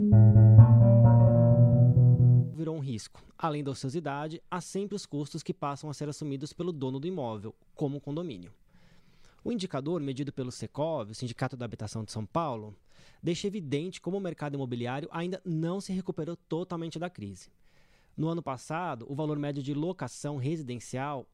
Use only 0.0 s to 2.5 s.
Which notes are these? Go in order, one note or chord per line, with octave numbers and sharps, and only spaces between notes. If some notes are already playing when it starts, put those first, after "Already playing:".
Already playing: G#3
A2
A2
A#2 A3
A#2 G3
A#2 F#3
F#3
A#2
E3
B2
B2
B2
B2